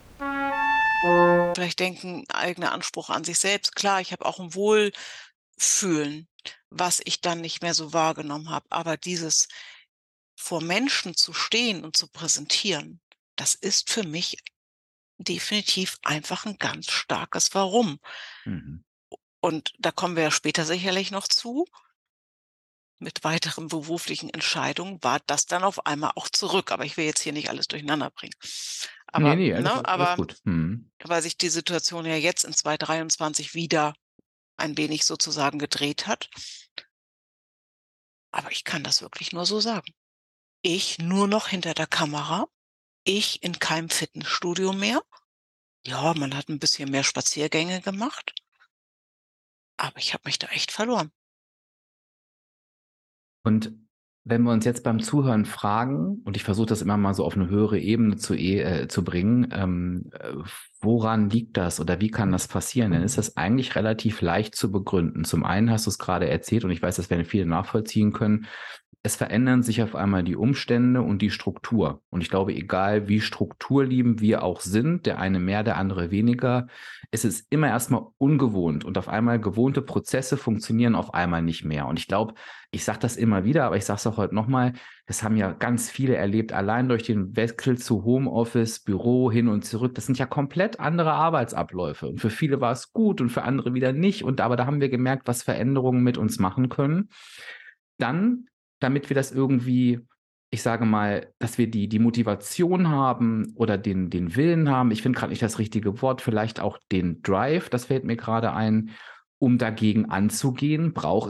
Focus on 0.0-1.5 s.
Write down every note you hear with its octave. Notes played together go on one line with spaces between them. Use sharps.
C#4
A5
F3 F4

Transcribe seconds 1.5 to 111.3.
vielleicht denken, eigener Anspruch an sich selbst, klar, ich habe auch ein Wohlfühlen, was ich dann nicht mehr so wahrgenommen habe. Aber dieses, vor Menschen zu stehen und zu präsentieren, das ist für mich definitiv einfach ein ganz starkes Warum. Mhm. Und da kommen wir ja später sicherlich noch zu. Mit weiteren beruflichen Entscheidungen war das dann auf einmal auch zurück. Aber ich will jetzt hier nicht alles durcheinander bringen. Aber, nee, nee, alles, ne, aber gut. Mhm. weil sich die Situation ja jetzt in 2023 wieder ein wenig sozusagen gedreht hat. Aber ich kann das wirklich nur so sagen ich nur noch hinter der Kamera, ich in keinem Fitnessstudio mehr. Ja, man hat ein bisschen mehr Spaziergänge gemacht, aber ich habe mich da echt verloren. Und wenn wir uns jetzt beim Zuhören fragen, und ich versuche das immer mal so auf eine höhere Ebene zu, äh, zu bringen, ähm, äh, woran liegt das oder wie kann das passieren? Dann ist das eigentlich relativ leicht zu begründen. Zum einen hast du es gerade erzählt und ich weiß, das werden viele nachvollziehen können es verändern sich auf einmal die Umstände und die Struktur. Und ich glaube, egal wie strukturliebend wir auch sind, der eine mehr, der andere weniger, es ist immer erstmal ungewohnt und auf einmal gewohnte Prozesse funktionieren auf einmal nicht mehr. Und ich glaube, ich sage das immer wieder, aber ich sage es auch heute nochmal, das haben ja ganz viele erlebt, allein durch den Wechsel zu Homeoffice, Büro hin und zurück. Das sind ja komplett andere Arbeitsabläufe. Und für viele war es gut und für andere wieder nicht. Und aber da haben wir gemerkt, was Veränderungen mit uns machen können. Dann damit wir das irgendwie, ich sage mal, dass wir die, die Motivation haben oder den, den Willen haben. Ich finde gerade nicht das richtige Wort, vielleicht auch den Drive, das fällt mir gerade ein, um dagegen anzugehen, braucht